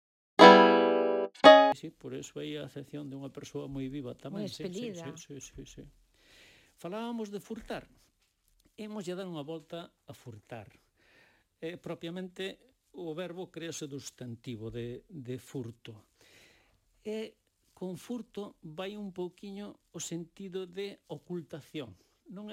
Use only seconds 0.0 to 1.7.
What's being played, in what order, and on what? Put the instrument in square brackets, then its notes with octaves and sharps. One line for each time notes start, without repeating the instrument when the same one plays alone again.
[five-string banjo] G3 B3 E4 G#4
C#4 G#4 D#5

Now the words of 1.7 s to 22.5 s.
sí, por eso aí a acepción de unha persoa moi viva tamén. Moi expelida. Sí, sí, sí, sí, sí. Falábamos de furtar. Hemos lle dar unha volta a furtar. Eh, propiamente, o verbo crease do substantivo de, de furto. E con furto vai un pouquiño o sentido de ocultación. Non